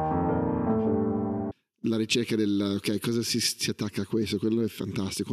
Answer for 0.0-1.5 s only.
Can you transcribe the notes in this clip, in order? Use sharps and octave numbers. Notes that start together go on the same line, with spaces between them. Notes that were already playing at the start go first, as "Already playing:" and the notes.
Already playing: D#2 D#3
F2 F3
A#2 A#3
A2 A3
G2 G3